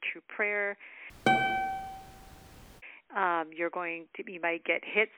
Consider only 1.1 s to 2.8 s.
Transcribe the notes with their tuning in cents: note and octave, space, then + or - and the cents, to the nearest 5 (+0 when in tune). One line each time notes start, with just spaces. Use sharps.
G5 -30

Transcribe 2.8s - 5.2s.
Um, you're going to, you might get hits